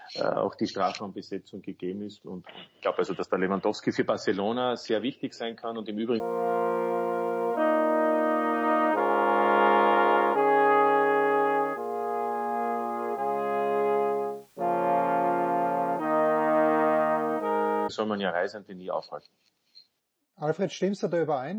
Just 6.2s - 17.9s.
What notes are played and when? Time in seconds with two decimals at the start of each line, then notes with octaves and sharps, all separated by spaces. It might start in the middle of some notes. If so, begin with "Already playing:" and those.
Already playing: F3 A#3 F4 A#4
7.52 A#2 A#3 D#4
8.94 G#2 G#3 C#4 F4 A#4
10.34 D#3 C#4 G#4
11.76 A#2 A#3 F4 G#4
13.16 C#3 G#3 F4 G#4
14.57 C#3 F3 A#3 C#4 F4
15.98 D#3 A#3 D#4
17.39 G#2 G#3 D#4 A#4